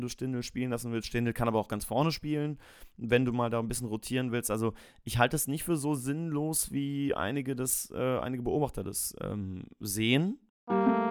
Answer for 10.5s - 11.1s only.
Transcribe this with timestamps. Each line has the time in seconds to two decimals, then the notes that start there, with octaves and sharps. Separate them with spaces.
10.69 G3 A#3
10.86 A3